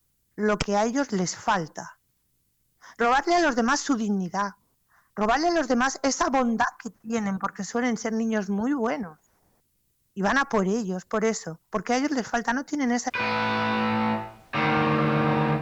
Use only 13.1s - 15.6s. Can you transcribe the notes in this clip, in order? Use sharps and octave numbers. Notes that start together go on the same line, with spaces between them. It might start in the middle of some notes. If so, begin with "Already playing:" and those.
A2 B4
D2 D#3